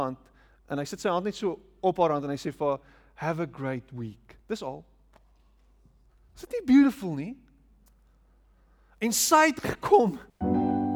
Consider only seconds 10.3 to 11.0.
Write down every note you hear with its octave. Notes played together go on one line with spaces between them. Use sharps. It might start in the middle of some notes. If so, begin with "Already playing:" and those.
G2 F#3 B3 D4 F#5
G5
F#5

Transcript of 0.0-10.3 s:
hand en hy sit sy hand net so op haar hand en hy sê vir have a great week. Dis al. Is dit nie beautiful nie? En sy het gekom